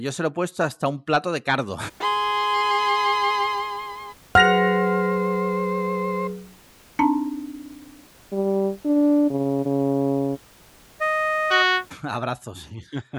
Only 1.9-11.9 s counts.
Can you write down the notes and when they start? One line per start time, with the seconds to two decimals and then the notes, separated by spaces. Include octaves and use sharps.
2.01 G#4 C6
4.35 F#3 G#4 B4 C5 F#5 F6 A#6 F7
6.99 C4 D4 D#4 A5 A#5
8.32 G3
8.85 D4
9.30 C#3
9.65 C#3
11.01 D#5
11.51 F#4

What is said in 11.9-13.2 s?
Abrazos.